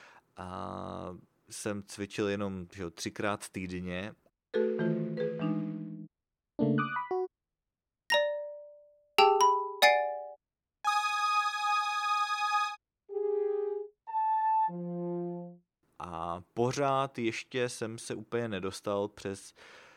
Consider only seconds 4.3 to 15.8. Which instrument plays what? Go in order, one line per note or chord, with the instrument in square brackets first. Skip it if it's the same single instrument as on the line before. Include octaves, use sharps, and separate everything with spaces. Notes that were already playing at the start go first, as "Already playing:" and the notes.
[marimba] A3 F#4 G#4 A4 B4
D#3 E3 A3 F4 C5
G#4 B4
E3 G#3 D4 D#4
[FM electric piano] C#3 A3 A#3 D4
D6 D#6 F#6
B5
F#4
[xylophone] D5 A#5 A#6
G4 G#4 G5 A5 E6
B5
D5 F#5 G#5 A6 C7 D7
[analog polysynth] G#5 D#6
[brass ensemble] G4 G#4
A5
F3